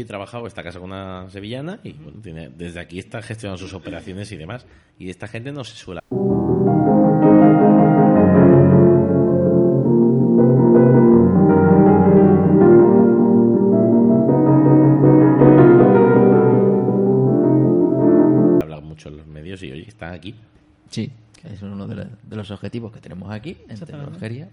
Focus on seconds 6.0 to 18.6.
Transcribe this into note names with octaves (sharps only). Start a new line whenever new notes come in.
B2 G3
E2
B2 G3
D#3 F5
G#3 C4 D#4
D#3
G#3 C4 D#4
D#3 F5
G#3 C4 D#4
D#3 F5
G#3 C4 D#4
F#2 D#5
C#3 F3 A3 C#4
F#2
C#3 F3 A3 C#4
F#2
C#3 F3 A3 C#4
F#2 C5
C#3 F3 A3 C#4
C3
F3 A#3
C3
F3 A#3
C3 B4
F3 A#3
C3 B4
F3 A#3
F#2
D#3 G3
F#2 A#4
D#3 G3
F#2 G#4
D#3 G3
G4
F#2 F#4
D#3 G3
A#2 F4
G3 A#3
A#2 F4
G3 A#3
A#2
G3 A#3
A#2 E4
G3 A#3
C#3 E4
F#3 B3 D#4
C#3 D#4
F#3 B3 D#4
C#3
F#3 B3 D#4
C#3
F#3 B3 D#4
B2 F4
G3 B3
B2 A#4
G3 B3
B2 A4
G3 B3
B2
G3 B3
C3
F3 A3 D4
C3 D#4
F3 A3 D4
C3 D#4
E4
F3 A3 D4 D#4
E4
C3 D#4
F3 A3 D4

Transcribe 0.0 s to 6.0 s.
y trabaja o está casado con una sevillana y bueno, tiene, desde aquí está gestionando sus operaciones y demás. Y de esta gente no se suele